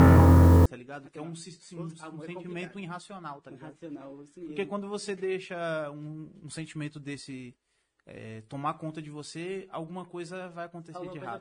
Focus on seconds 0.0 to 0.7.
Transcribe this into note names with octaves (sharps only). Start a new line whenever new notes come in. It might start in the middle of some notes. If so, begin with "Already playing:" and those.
Already playing: F1 E3
F1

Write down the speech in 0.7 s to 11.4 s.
tá ligado? Que é um, um, O um é sentimento complicado. irracional, tá ligado? racional, isso mesmo. Porque quando você deixa um, um sentimento desse é, tomar conta de você, alguma coisa vai acontecer Alguma de errado,